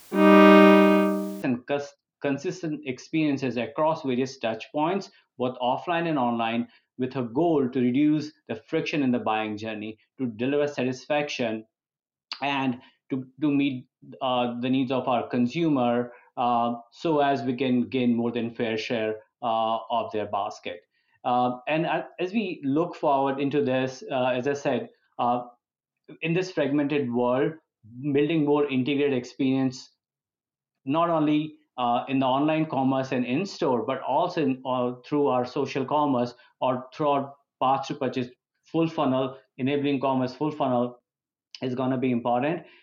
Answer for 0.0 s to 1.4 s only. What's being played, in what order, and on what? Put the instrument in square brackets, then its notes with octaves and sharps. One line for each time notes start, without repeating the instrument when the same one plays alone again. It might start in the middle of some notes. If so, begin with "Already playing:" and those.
[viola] G3 D#4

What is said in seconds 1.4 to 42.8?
and cus- consistent experiences across various touch points, both offline and online, with a goal to reduce the friction in the buying journey, to deliver satisfaction, and to, to meet uh, the needs of our consumer so as we can gain more than fair share uh, of their basket. Uh, and as we look forward into this, uh, as I said, uh, in this fragmented world, building more integrated experience, not only uh, in the online commerce and in store, but also in, uh, through our social commerce or through our path to purchase full funnel, enabling commerce full funnel is going to be important.